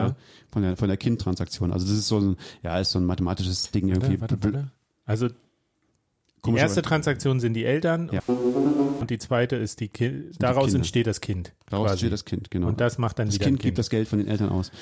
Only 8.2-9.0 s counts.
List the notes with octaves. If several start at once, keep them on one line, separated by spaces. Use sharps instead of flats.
B2
B2
C#3
D3
C#3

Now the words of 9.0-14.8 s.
und die zweite ist die Kind. Daraus Kinder. entsteht das Kind. Daraus quasi. steht das Kind, genau. Und das macht dann das wieder Kind ein gibt das Geld von den Eltern aus.